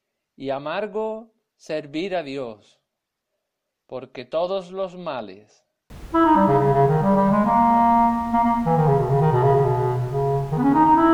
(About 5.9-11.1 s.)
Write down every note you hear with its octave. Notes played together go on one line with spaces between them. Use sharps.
E4
D#4
G3
C#3
C#3
C#3
D#3
G3
G3
G#3
A#3
A#3
A#3
E3
D#3
C#3
B2
C#3
D#3
B2
C#3
C#3
B2
C#3
D#3
B3
C#4
D#4
D#4
E4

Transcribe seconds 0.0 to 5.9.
y amargo servir a Dios, porque todos los males,